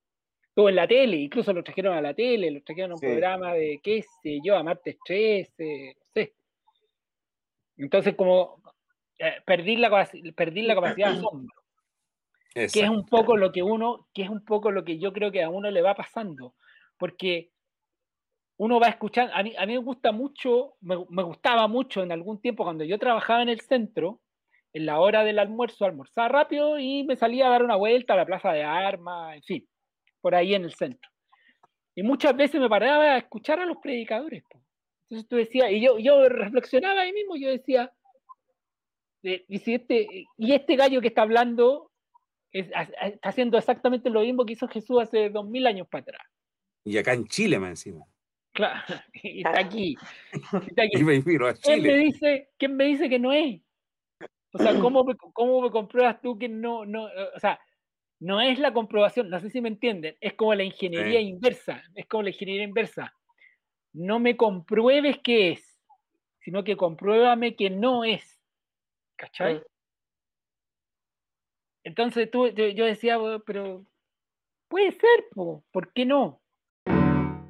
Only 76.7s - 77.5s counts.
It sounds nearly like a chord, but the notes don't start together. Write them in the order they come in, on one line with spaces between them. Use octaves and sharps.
F#3 E2 D3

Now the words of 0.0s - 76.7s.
Estuvo en la tele, incluso lo trajeron a la tele, lo trajeron a un Sí. programa de, qué sé yo, a martes 13, no sé. Entonces, como eh, perdí, la, perdí la capacidad de asombro que es un poco lo que uno, que es un poco lo que yo creo que a uno le va pasando, porque uno va escuchando, a mí, a mí me gusta mucho, me, me gustaba mucho en algún tiempo cuando yo trabajaba en el centro, en la hora del almuerzo, almorzaba rápido y me salía a dar una vuelta a la plaza de armas, en fin, por ahí en el centro. Y muchas veces me paraba a escuchar a los predicadores. po. Entonces tú decías, y yo, yo reflexionaba ahí mismo, yo decía, eh, y, si este, y este gallo que está hablando es- está haciendo exactamente lo mismo que hizo Jesús hace dos mil años para atrás. Y acá en Chile, más encima. Claro, y está aquí. Está aquí. Y me a ¿Quién me Chile. dice, quién me dice que no es? O sea, ¿cómo me, cómo me compruebas tú que no, no, eh, o sea, no es la comprobación, no sé si me entienden, es como la ingeniería Sí. inversa, es como la ingeniería inversa. No me compruebes que es, sino que compruébame que no es. ¿Cachai? Entonces tú, yo, yo decía, "Bueno, pero puede ser, po, ¿por qué no?